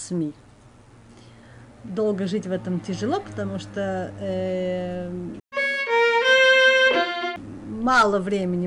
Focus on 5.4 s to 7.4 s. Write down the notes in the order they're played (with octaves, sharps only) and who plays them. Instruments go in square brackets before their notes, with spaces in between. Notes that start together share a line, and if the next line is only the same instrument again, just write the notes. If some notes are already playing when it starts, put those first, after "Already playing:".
[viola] C#5
A#4
C5
F4